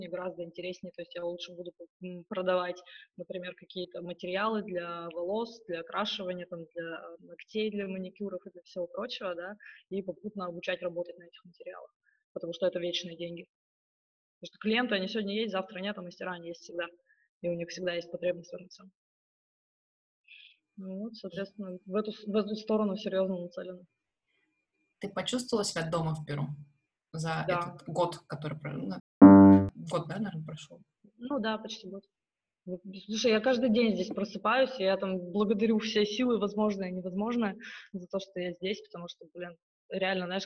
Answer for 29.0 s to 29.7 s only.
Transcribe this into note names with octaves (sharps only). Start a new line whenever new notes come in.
G2